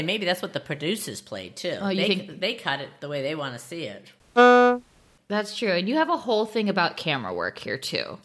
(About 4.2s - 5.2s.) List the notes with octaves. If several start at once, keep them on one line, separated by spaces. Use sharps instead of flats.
B3